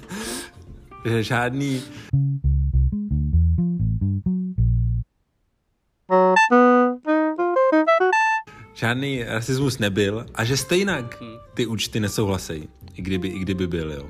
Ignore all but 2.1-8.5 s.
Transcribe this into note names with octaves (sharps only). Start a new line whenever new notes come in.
C#3
C#2
C2
G#3
D2
E2
F3
A1
G2
F#3
A#1
F#3
A5
B3
D#4
F4
C5
D#4
E5
F#4
A5